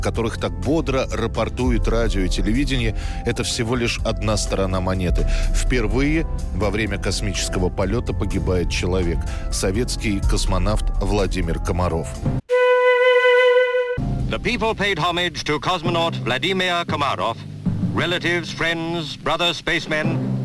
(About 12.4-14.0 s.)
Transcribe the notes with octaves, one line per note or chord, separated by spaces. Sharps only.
B4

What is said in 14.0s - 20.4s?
The people paid homage to cosmonaut Vladimir Komarov– relatives, friends, brother spacemen,